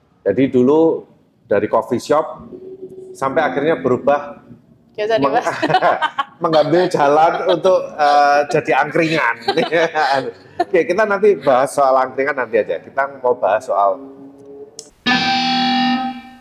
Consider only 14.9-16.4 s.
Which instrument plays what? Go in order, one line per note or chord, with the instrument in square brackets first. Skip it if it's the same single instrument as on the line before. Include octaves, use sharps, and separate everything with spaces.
[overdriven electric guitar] B3 G5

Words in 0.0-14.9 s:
Jadi dulu dari coffee shop sampai akhirnya berubah ya, meng mengambil jalan untuk uh, jadi angkringan. Ya kan? Oke, kita nanti bahas soal angkringan nanti aja. Kita mau bahas soal